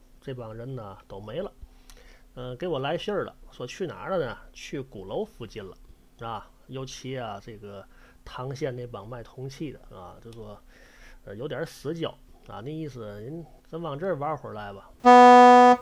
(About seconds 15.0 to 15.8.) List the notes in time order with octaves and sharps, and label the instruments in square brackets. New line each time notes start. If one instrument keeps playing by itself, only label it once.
[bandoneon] B3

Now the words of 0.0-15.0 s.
这帮人呢都没了，嗯，给我来信儿了，说去哪儿了呢？去鼓楼附近了，是吧？尤其啊这个唐县那帮卖铜器的啊，就说呃有点死焦啊，那意思人咱往这儿玩会儿来吧。